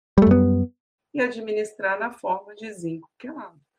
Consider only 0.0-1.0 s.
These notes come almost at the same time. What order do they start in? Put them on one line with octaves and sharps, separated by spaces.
G3 A3 F#2 B3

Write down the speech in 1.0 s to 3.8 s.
e administrar na forma de zinco quelado.